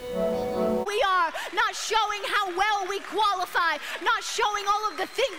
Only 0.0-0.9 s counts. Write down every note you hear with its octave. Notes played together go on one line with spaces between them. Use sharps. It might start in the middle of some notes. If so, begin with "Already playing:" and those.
Already playing: B3
F#3 A3
G#2 B3
B3
F#3 A3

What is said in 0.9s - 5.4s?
we are, not showing how well we qualify, not showing all of the things.